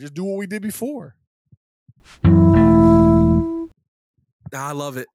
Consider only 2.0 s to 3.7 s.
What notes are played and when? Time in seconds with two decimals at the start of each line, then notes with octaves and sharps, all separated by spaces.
2.24 F#2 E3 F#3 E4
2.53 E1 A3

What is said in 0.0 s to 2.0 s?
Just do what we did before.